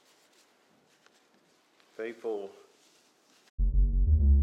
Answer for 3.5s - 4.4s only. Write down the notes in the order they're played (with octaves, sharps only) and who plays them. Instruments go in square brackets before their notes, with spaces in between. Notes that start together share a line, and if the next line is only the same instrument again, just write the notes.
[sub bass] F1
F#1
F#1
D#2
C#2